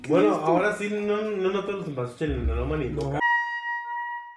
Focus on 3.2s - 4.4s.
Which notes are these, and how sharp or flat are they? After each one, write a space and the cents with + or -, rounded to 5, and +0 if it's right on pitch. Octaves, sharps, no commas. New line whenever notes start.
A#5 +35
A#5 +45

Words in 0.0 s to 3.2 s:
¿Qué Bueno, es ahora sí no, no noto los en el aroma ni en boca.